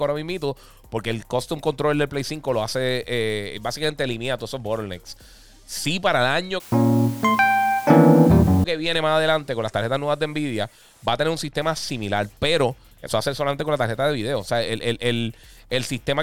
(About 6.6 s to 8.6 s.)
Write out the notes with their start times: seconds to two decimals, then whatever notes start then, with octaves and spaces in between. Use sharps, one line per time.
6.72 A#2 C#4
7.23 A3 C6
7.39 G5
7.87 D#3 E3 A#3 B3 C#4 D4
8.30 E2 A#2 G3
8.47 F#2